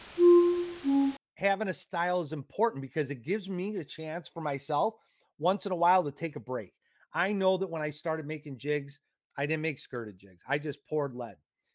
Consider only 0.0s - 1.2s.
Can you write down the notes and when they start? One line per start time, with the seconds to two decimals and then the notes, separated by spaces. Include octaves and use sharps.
0.18 F4
0.85 C#4